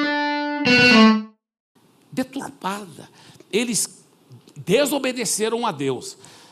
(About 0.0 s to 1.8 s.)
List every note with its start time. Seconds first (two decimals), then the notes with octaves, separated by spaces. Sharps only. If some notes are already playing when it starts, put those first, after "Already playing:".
Already playing: D4
0.66 B3
0.79 B3
0.91 A3